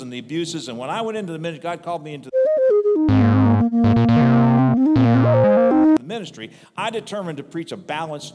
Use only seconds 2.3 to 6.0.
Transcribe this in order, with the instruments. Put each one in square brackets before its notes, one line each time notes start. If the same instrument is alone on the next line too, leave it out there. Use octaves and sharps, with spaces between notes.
[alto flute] C5
D#5
C5
G#4
G#4
D#4
[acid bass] G#2 [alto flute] C4
[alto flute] A#3
C4
A#3
A#3
A#3
[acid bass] G#2
A#2
A#2
D#3
C3
[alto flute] C4
A#3
C4
D#4
[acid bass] A#2 [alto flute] C4
[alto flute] A#3
C4
D#5
C5
[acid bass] G#3
A#3
[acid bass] C4 [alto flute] D#4